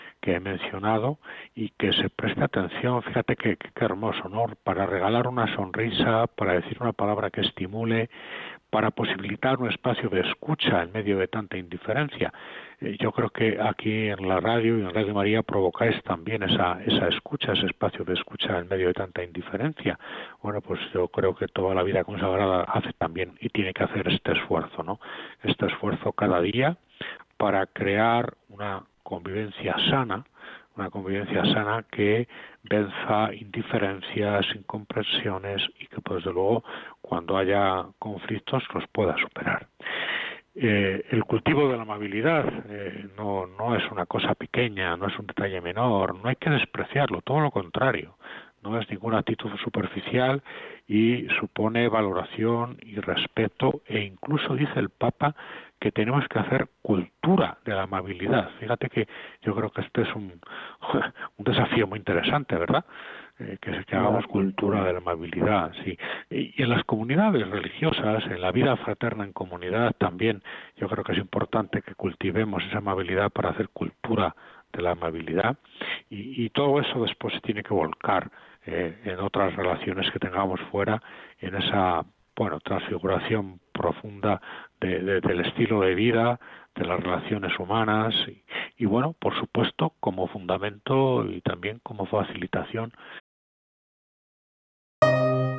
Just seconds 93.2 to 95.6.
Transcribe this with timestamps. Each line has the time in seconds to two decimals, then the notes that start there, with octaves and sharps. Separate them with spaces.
95.02 C3 D#5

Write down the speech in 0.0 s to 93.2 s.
que he mencionado y que se preste atención, fíjate qué hermoso, ¿no? Para regalar una sonrisa, para decir una palabra que estimule, para posibilitar un espacio de escucha en medio de tanta indiferencia. Eh, yo creo que aquí en la radio y en Radio María provocáis también esa, esa escucha, ese espacio de escucha en medio de tanta indiferencia. Bueno, pues yo creo que toda la vida consagrada hace también y tiene que hacer este esfuerzo, ¿no? Este esfuerzo cada día para crear una convivencia sana, una convivencia sana que venza indiferencias, incomprensiones y que, pues, luego, cuando haya conflictos, los pueda superar. Eh, el cultivo de la amabilidad eh, no, no es una cosa pequeña, no es un detalle menor, no hay que despreciarlo, todo lo contrario, no es ninguna actitud superficial y supone valoración y respeto e incluso dice el Papa que tenemos que hacer cultura de la amabilidad. Fíjate que yo creo que este es un, un desafío muy interesante, ¿verdad? Eh, que, que hagamos cultura de la amabilidad, sí. Y, en las comunidades religiosas, en la vida fraterna en comunidad también, yo creo que es importante que cultivemos esa amabilidad para hacer cultura de la amabilidad y, y todo eso después se tiene que volcar eh, en otras relaciones que tengamos fuera, en esa bueno transfiguración profunda del estilo de vida, de las relaciones humanas y, bueno, por supuesto, como fundamento y también como facilitación